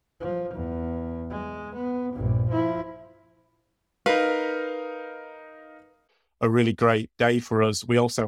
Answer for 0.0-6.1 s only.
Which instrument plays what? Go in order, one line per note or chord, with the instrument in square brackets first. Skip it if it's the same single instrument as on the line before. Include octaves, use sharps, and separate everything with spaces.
[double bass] F3
E2
G#3
B3
A#1 G2
F3 E4
[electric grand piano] D#4 A#4 F5 [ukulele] B4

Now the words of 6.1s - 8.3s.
a really great day for us. We also